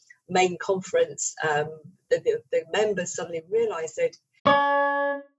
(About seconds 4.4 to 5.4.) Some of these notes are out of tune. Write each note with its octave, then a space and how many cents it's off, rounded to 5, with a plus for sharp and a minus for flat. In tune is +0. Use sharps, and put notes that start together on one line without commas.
C#4 +40 C#5 +30